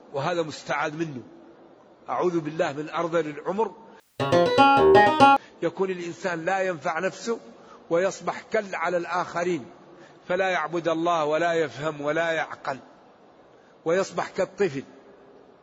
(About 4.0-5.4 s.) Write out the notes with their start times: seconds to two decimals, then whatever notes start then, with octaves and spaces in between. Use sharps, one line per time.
4.20 C#3
4.32 F3
4.46 B4
4.58 C#4
4.77 D#2
4.95 G#3
5.06 D#4
5.20 C#4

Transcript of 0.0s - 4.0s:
وهذا مستعاذ منه. أعوذ بالله من أرذل العمر.